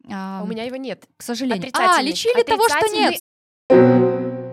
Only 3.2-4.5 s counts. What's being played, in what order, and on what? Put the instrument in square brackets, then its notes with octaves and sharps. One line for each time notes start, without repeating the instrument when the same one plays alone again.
[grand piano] B2 F#3 C4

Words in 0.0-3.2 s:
А у меня его нет. К сожалению. А, лечили того, что нет.